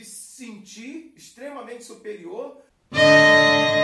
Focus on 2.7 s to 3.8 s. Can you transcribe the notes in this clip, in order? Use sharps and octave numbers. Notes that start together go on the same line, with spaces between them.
D3 D#5